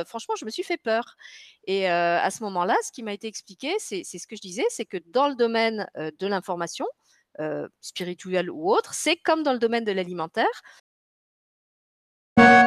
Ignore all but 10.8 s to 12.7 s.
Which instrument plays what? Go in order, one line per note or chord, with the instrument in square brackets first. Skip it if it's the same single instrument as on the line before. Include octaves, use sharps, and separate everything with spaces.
[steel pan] A#3 [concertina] C#5 F#5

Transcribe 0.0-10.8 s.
Franchement, je me suis fait peur. Et à ce moment-là, ce qui m'a été expliqué, c'est ce que je disais, c'est que dans le domaine de l'information, euh, spirituel ou autre, c'est comme dans le domaine de l'alimentaire.